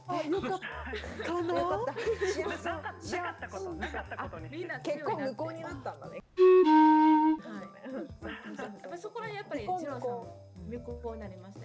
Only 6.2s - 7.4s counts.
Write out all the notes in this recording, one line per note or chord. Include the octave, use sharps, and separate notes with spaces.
F#4
D#4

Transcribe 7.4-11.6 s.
きっとねやっぱりそこら辺やっぱり無効二郎さん無効無効になりました。